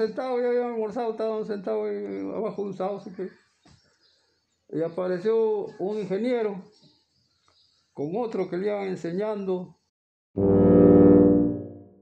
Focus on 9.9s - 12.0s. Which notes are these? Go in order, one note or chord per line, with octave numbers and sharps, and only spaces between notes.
A#1 G2